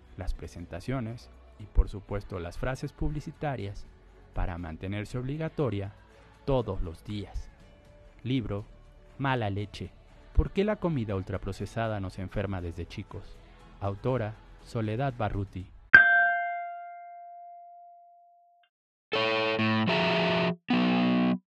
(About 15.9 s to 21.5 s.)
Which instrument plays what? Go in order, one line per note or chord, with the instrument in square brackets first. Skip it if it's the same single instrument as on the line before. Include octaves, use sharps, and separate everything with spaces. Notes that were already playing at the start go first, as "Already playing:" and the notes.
[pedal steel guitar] F5 G6
[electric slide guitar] A4 C#5
A2
F3 F#4 G#4 E5 A#5
F#3 B3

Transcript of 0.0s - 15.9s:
las presentaciones y por supuesto las frases publicitarias para mantenerse obligatoria todos los días. Libro Mala leche. ¿Por qué la comida ultraprocesada nos enferma desde chicos? Autora Soledad Barruti.